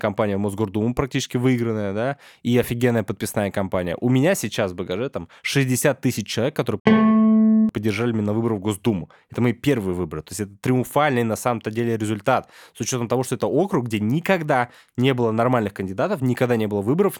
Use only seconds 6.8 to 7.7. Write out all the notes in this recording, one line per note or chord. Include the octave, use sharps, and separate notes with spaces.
A3